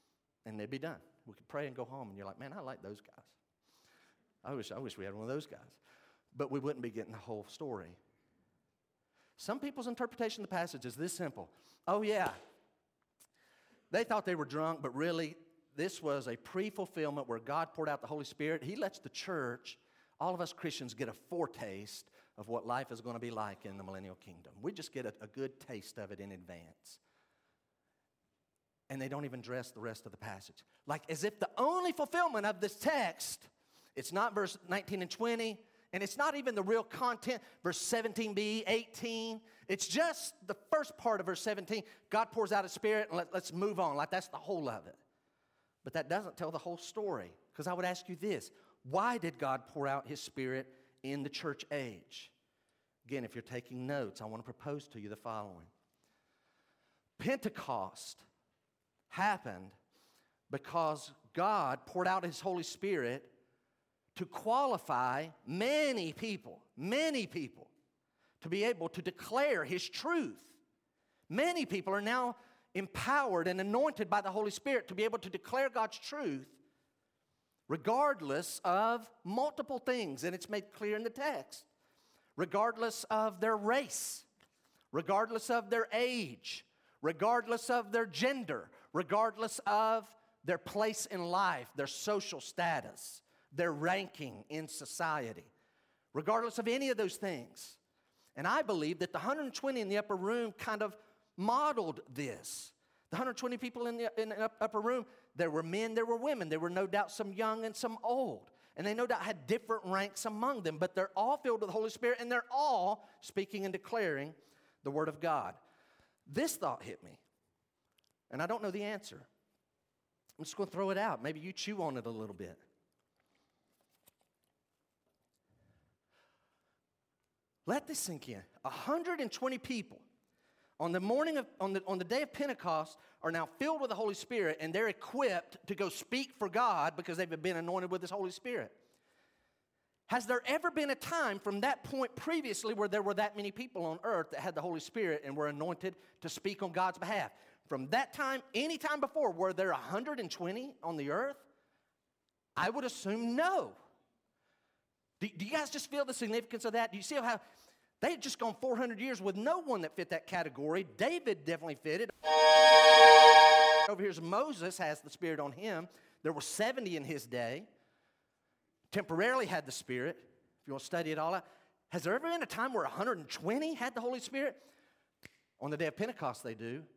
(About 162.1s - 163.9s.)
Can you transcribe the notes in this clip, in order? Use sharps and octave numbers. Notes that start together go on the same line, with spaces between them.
A#4 D#5 G5 A#5 C#6 G#6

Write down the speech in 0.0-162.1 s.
and they'd be done. We could pray and go home, and you're like, man, I like those guys. I wish, I wish we had one of those guys. But we wouldn't be getting the whole story. Some people's interpretation of the passage is this simple. Oh, yeah. They thought they were drunk, but really, this was a pre fulfillment where God poured out the Holy Spirit. He lets the church all of us Christians get a foretaste of what life is going to be like in the millennial kingdom. We just get a, a good taste of it in advance. And they don't even address the rest of the passage. Like as if the only fulfillment of this text, it's not verse 19 and 20, and it's not even the real content, verse 17b, 18. It's just the first part of verse 17. God pours out his spirit, and let, let's move on. Like that's the whole of it. But that doesn't tell the whole story. Because I would ask you this why did God pour out His Spirit in the church age? Again, if you're taking notes, I want to propose to you the following Pentecost happened because God poured out His Holy Spirit to qualify many people, many people, to be able to declare His truth. Many people are now empowered and anointed by the Holy Spirit to be able to declare God's truth regardless of multiple things, and it's made clear in the text, regardless of their race, regardless of their age, regardless of their gender, regardless of their place in life, their social status, their ranking in society, regardless of any of those things. And I believe that the 120 in the upper room kind of modeled this. The 120 people in the, in the upper room, there were men, there were women. There were no doubt some young and some old. And they no doubt had different ranks among them, but they're all filled with the Holy Spirit and they're all speaking and declaring the Word of God. This thought hit me, and I don't know the answer. I'm just going to throw it out. Maybe you chew on it a little bit. Let this sink in. 120 people on the morning of on the, on the day of pentecost are now filled with the holy spirit and they're equipped to go speak for god because they've been anointed with his holy spirit. Has there ever been a time from that point previously where there were that many people on earth that had the holy spirit and were anointed to speak on god's behalf? From that time any time before were there 120 on the earth? I would assume no. Do, do you guys just feel the significance of that? Do you see how they had just gone 400 years with no one that fit that category. David definitely fit it.